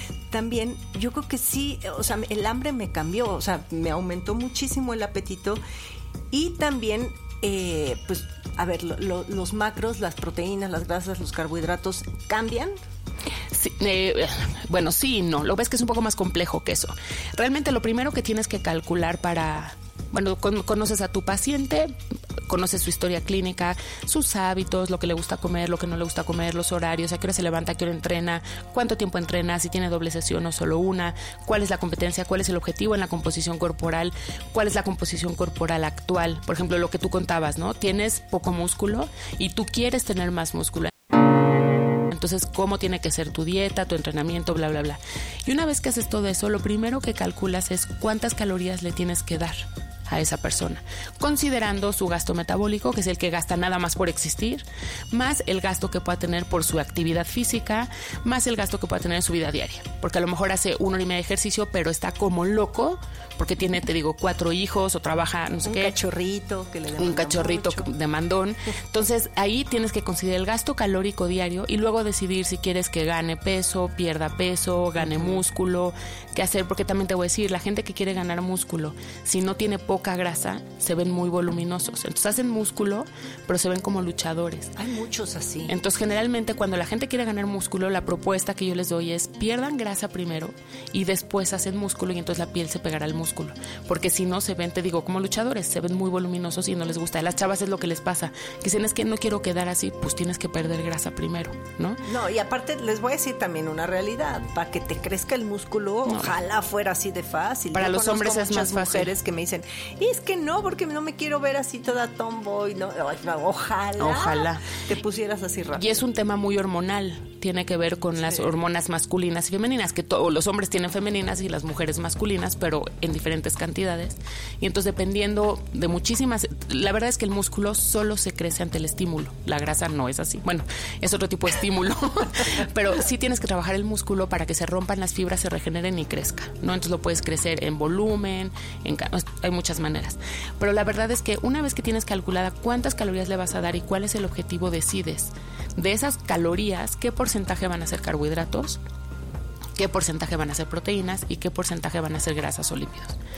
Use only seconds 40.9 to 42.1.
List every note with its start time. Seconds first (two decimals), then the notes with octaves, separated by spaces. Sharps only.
41.13 A#2 C#3 D4